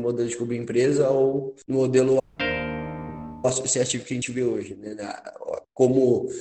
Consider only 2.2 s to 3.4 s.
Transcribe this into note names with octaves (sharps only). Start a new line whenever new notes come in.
D#2 D4 A#4 C5 F5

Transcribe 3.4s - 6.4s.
associativo que a gente vê hoje. Né? Como